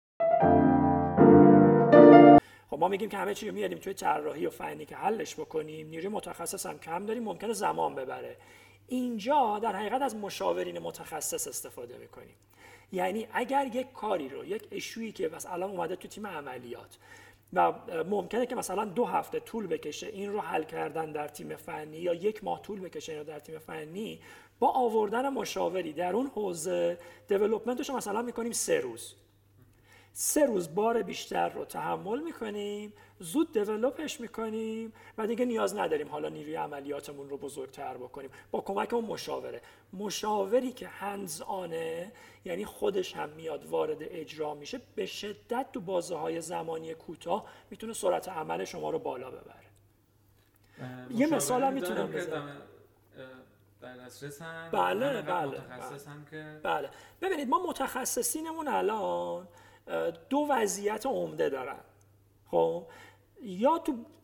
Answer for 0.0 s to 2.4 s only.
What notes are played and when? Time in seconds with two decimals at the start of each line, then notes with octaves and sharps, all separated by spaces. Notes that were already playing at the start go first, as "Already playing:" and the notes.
0.20 E5
0.31 F5
0.40 F2 D3 A3 G5
1.17 G2 D3 F3 A#3
1.92 D3 F3 A#3 D4 D5
2.13 F5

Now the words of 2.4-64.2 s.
خب ما میگیم که همه چی رو میاریم توی طراحی و فنی که حلش بکنیم. نیروی متخصص هم کم داریم ممکنه زمان ببره. اینجا در حقیقت از مشاورین متخصص استفاده می‌کنیم. یعنی اگر یک کاری رو یک اشویی که بس الان اومده تو تیم عملیات و ممکنه که مثلا دو هفته طول بکشه این رو حل کردن در تیم فنی یا یک ماه طول بکشه این رو در تیم فنی با آوردن مشاوری در اون حوزه دیولپمنتش مثلا می‌کنیم سه روز. سه روز بار بیشتر رو تحمل می‌کنیم زود دیولوپش می‌کنیم و دیگه نیاز نداریم حالا نیروی عملیاتمون رو بزرگتر بکنیم. با کمک اون مشاوره. مشاوری که هنز آنه یعنی خودش هم میاد وارد اجرا میشه به شدت تو بازه های زمانی کوتاه می‌تونه سرعت عمل شما رو بالا ببره. یه مثال هم می‌تونم بزنم. در دسترس بله بله بله. بله. ببینید ما متخصصینمون الان دو وضعیت عمده دارن. خب یا تو